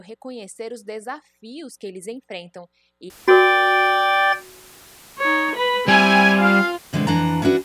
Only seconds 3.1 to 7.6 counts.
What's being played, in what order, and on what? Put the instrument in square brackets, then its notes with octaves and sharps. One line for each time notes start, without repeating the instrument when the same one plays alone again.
[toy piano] F#4 A#4 [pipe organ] D5 G5 A6
[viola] D#4 C#5
B4 B5
[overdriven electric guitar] G3 [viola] C4 E4 [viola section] G#5
[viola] F4 [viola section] F5
[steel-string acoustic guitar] B2 D3 E3 G#3 C4
F2 E3 D4 A5 A#5
C#4 D4 E4 F#4 B4